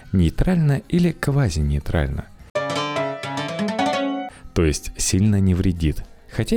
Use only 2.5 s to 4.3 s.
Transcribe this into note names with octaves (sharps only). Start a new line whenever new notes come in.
C#3 D5
E3
D3
C#3 E5
C#3
D3
E3
G#3
A3
C#4 F#5
D4
C#4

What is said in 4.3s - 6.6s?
то есть сильно не вредит, хотя